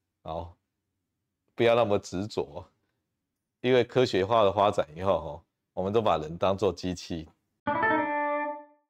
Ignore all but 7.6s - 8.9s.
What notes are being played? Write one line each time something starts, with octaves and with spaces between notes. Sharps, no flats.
D4
E4
A4
D#4
D4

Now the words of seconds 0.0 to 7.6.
好，不要那么执着，因为科学化的发展以后，哦，我们都把人当做机器，